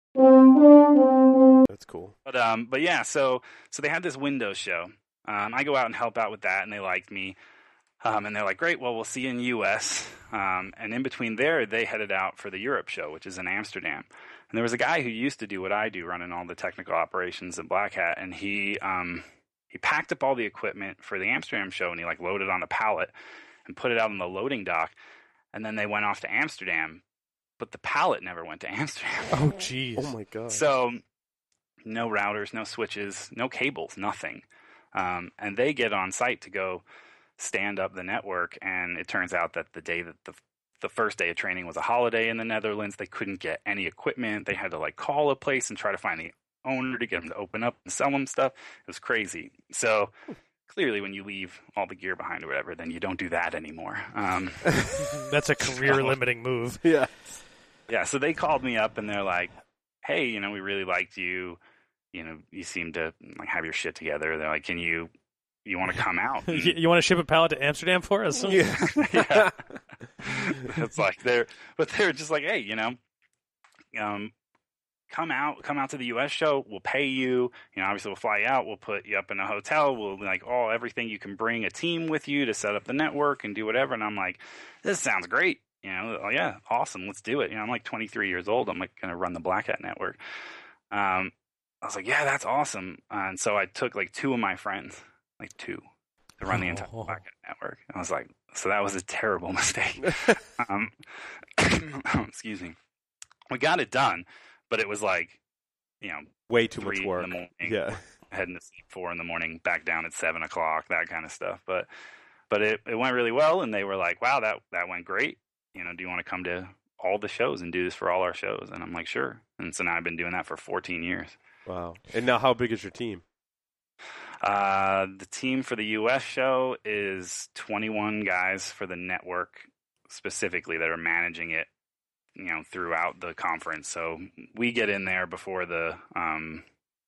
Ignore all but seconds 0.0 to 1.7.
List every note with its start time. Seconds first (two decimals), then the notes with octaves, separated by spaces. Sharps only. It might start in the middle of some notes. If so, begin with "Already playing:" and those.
0.17 C4
0.56 D4
0.95 C4
1.35 C4